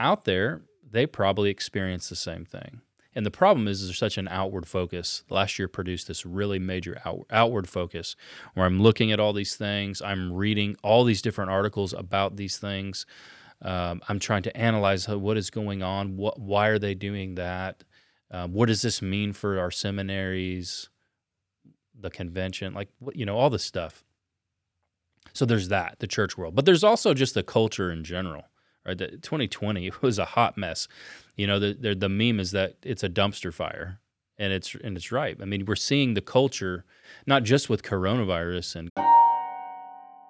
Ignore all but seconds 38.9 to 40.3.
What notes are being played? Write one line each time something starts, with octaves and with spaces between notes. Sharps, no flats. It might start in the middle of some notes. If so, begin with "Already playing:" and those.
F#5 G5 A#5 C6